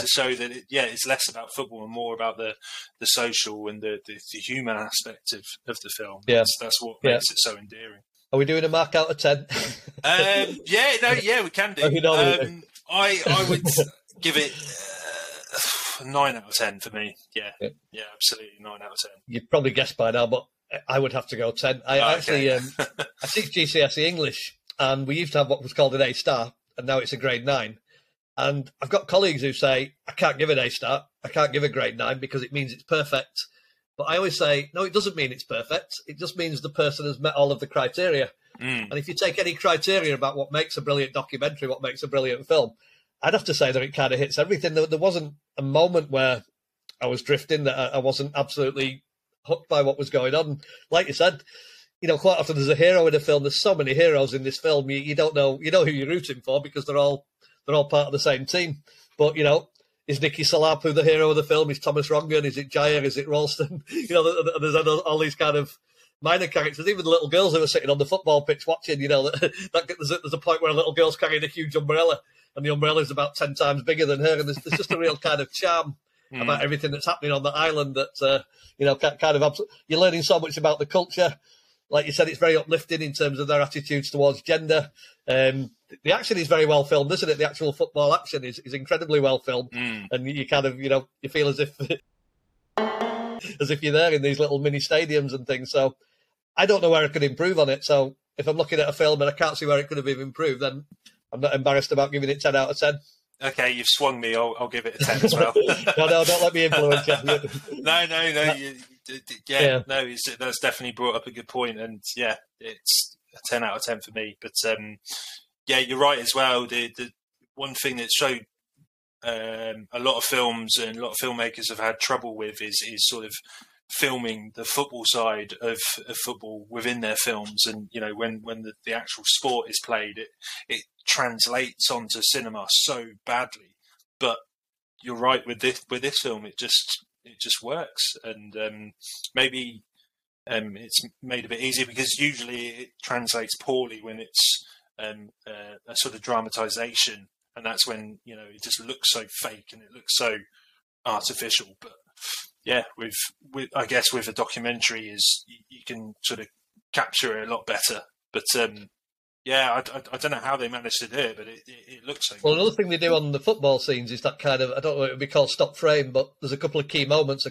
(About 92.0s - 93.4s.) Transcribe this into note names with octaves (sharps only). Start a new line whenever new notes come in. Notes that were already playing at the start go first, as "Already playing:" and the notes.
A3
A#3